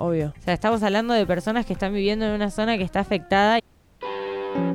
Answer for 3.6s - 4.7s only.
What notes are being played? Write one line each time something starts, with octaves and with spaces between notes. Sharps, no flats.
G4 B4
F3 C#4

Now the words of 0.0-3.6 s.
obvio. O sea, estamos hablando de personas que están viviendo en una zona que está afectada